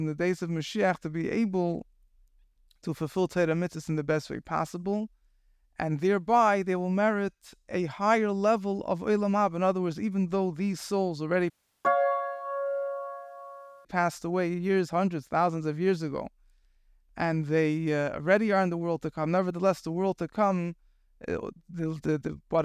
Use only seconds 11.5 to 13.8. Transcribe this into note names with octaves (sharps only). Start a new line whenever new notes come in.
C#5 F5